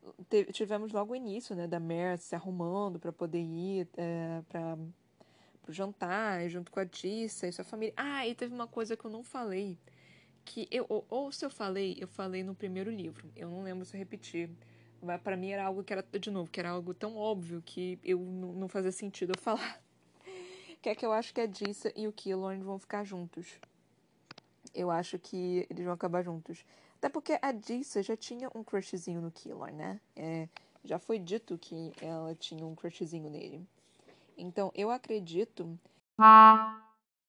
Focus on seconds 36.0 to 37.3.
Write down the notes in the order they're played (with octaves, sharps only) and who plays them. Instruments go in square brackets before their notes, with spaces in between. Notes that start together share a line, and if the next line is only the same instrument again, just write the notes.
[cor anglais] A3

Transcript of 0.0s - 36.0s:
tivemos logo o início, né, da Mer se arrumando para poder ir é, para pro jantar, junto com a Tissa e sua família. Ah, e teve uma coisa que eu não falei, que eu ou, ou se eu falei, eu falei no primeiro livro. Eu não lembro se eu repeti. Mas para mim era algo que era de novo, que era algo tão óbvio que eu não fazia sentido eu falar. que é que eu acho que a Dissa e o Killorn vão ficar juntos. Eu acho que eles vão acabar juntos. Até porque a Dissa já tinha um crushzinho no Killorn, né? É, já foi dito que ela tinha um crushzinho nele. Então eu acredito